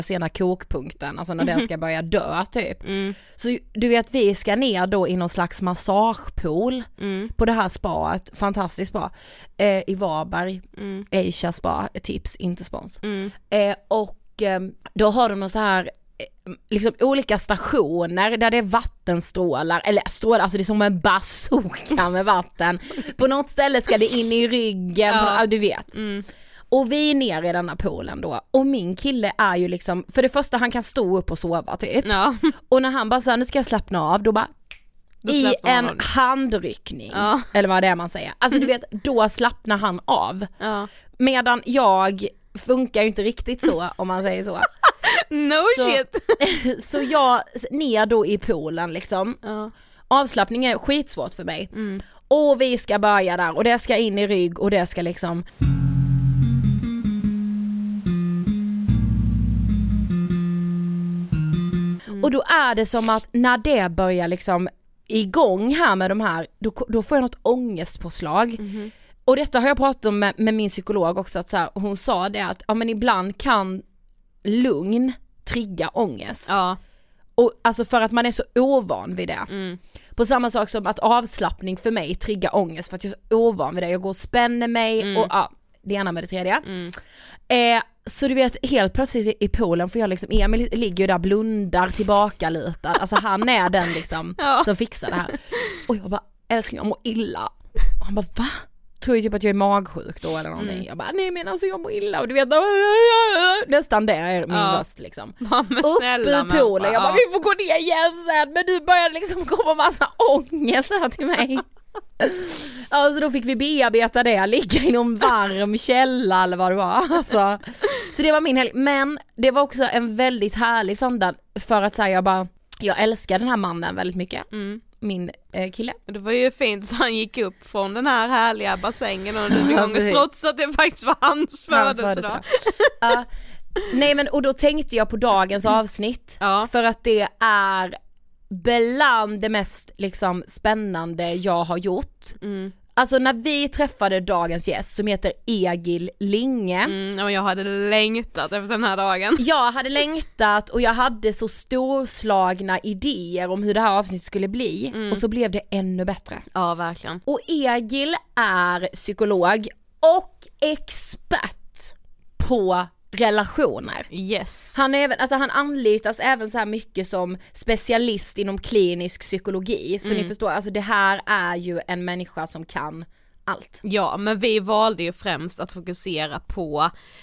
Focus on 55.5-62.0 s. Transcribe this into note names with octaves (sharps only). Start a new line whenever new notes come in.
F1 F2 C#3 C#4
A#3
G#3
A#3
G#3
G#3
F3
G#3
A#1 G#2 A#3
G#3
G#3
F3
F3
D#3
F3
F3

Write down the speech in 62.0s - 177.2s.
Mm. och då är det som att när det börjar liksom igång här med de här, då, då får jag något ångestpåslag. Mhm. Och detta har jag pratat om med, med min psykolog också, att så här, hon sa det att ja men ibland kan lugn trigga ångest. Ja. Och alltså för att man är så ovan vid det. Mm. På samma sak som att avslappning för mig triggar ångest för att jag är så ovan vid det. Jag går och spänner mig Mm. och ja, det ena med det tredje. Mm. Eh, så du vet helt plötsligt i- poolen får jag liksom, Emil ligger ju där blundar tillbaka lutad. alltså han är den liksom Ja. som fixar det här. Och jag bara älskling jag mår illa. Och han bara va? Tror ju typ att jag är magsjuk då eller någonting. Mm. Jag bara nej men alltså jag mår illa och du vet nästan det är min Ja. röst liksom Ja, men upp snälla ur poolen, jag bara vi får gå ner igen sen men nu börjar det liksom komma massa ångest här till mig. Ja så då fick vi bearbeta det, ligga i någon varm källa eller vad det var. Alltså, så det var min helg, men det var också en väldigt härlig söndag för att säga jag bara, jag älskar den här mannen väldigt mycket, Mm. Min eh, kille. Det var ju fint så han gick upp från den här härliga bassängen och under Ja, gången trots att det faktiskt var hans födelsedag. Nej men och då tänkte jag på dagens avsnitt Ja. för att det är bland det mest liksom spännande jag har gjort. Mm. Alltså när vi träffade dagens gäst som heter Egil Linge, Mm, men jag hade längtat efter den här dagen. jag hade längtat och jag hade så storslagna idéer om hur det här avsnittet skulle bli och så blev det ännu bättre. Ja verkligen. Och Egil är psykolog och expert på relationer. Yes. Han, är även, alltså han anlitas även så här mycket som specialist inom klinisk psykologi, så ni förstår, alltså det här är ju en människa som kan allt. Ja men vi valde ju främst att fokusera på